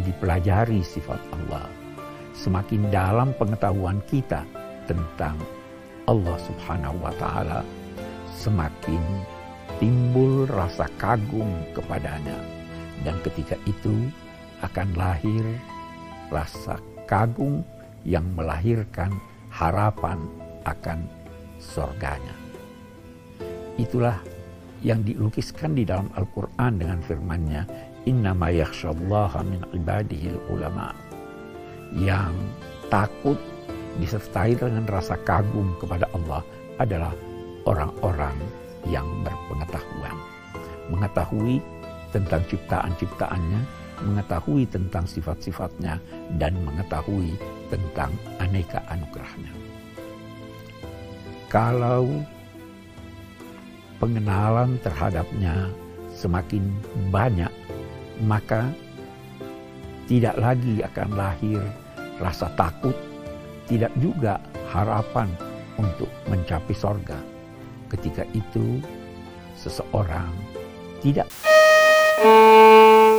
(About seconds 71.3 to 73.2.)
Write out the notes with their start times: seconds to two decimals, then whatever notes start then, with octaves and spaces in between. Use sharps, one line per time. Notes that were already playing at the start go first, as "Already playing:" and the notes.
71.46 D#5
72.20 A3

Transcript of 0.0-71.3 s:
dipelajari sifat Allah, semakin dalam pengetahuan kita tentang Allah Subhanahu wa taala, semakin timbul rasa kagum kepadanya. Dan ketika itu akan lahir rasa kagum yang melahirkan harapan akan surganya. Itulah yang dilukiskan di dalam Al-Quran dengan firmannya innama yakhshallaha min ibadihil ulama yang takut disertai dengan rasa kagum kepada Allah adalah orang-orang yang berpengetahuan. Mengetahui tentang ciptaan-ciptaannya mengetahui tentang sifat-sifatnya dan mengetahui tentang aneka anugerahnya kalau pengenalan terhadapnya semakin banyak, maka tidak lagi akan lahir rasa takut, tidak juga harapan untuk mencapai sorga. Ketika itu, seseorang tidak